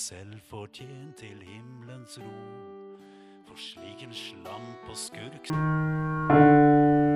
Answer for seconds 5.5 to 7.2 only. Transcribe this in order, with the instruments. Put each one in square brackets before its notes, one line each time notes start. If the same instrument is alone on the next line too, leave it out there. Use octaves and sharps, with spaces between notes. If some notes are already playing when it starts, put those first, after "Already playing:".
Already playing: [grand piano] D#3
D3